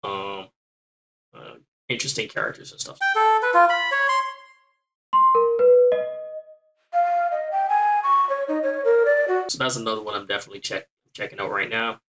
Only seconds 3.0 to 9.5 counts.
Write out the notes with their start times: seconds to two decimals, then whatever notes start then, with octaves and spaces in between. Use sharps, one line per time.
3.01 G5
3.15 A4
3.43 B4
3.54 F4
3.69 B5
3.92 C#5
4.09 C6
5.13 C6
5.35 A#4
5.59 B4
5.92 D#5
6.93 F5
7.32 D#5
7.51 G5
7.69 G#5
8.03 C#6
8.29 C#5
8.48 D#4
8.63 C#5
8.85 A#4
9.05 D5
9.28 F#4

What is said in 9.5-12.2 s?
So that's another one I'm definitely check checking out right now,